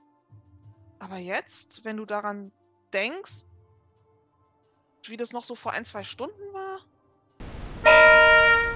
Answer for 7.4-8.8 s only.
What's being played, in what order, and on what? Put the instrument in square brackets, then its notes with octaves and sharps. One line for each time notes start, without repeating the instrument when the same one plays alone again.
[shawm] A#4 [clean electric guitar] D#5 A#5 B5